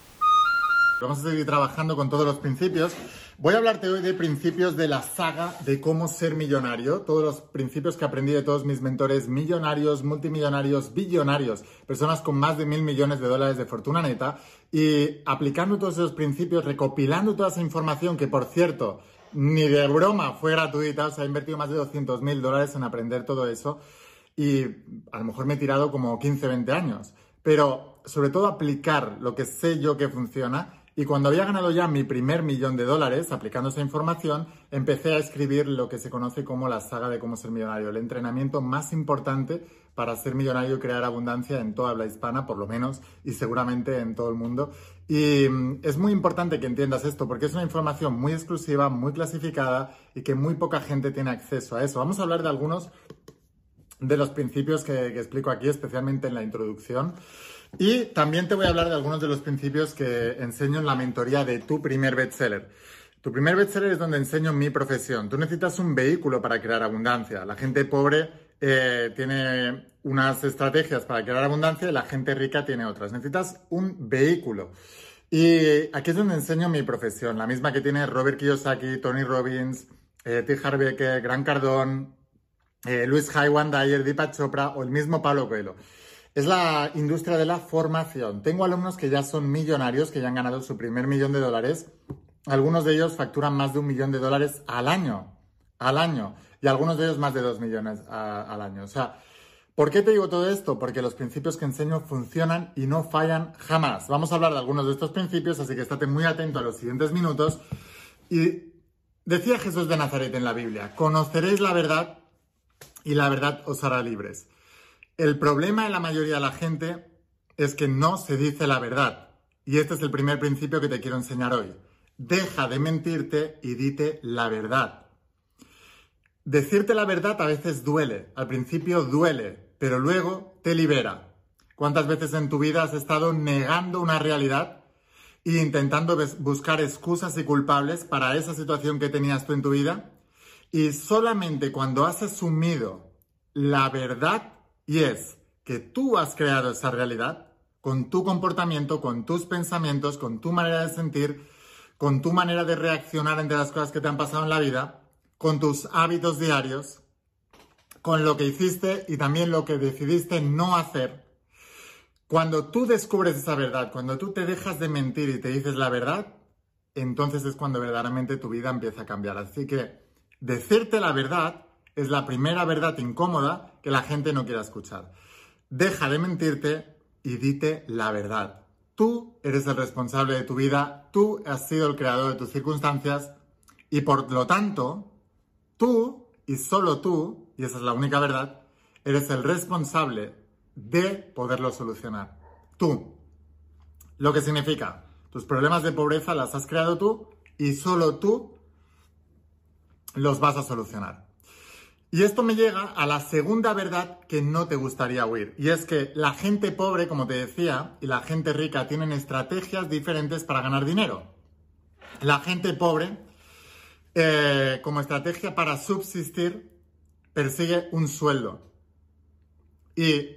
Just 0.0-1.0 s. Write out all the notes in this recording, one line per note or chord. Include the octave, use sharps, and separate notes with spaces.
D#6
F6
D#6
F6